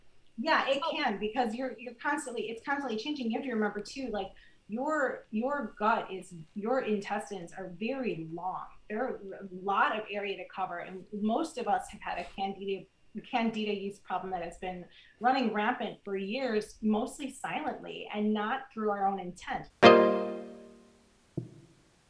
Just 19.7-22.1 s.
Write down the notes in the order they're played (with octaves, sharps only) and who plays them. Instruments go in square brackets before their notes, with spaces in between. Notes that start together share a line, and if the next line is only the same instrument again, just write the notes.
[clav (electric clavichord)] G3 A#3 F4 C5 D#5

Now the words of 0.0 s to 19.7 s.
Yeah, it can because you're you're constantly it's constantly changing. You have to remember too, like your your gut is your intestines are very long. There are a lot of area to cover, and most of us have had a candida candida yeast problem that has been running rampant for years, mostly silently and not through our own intent.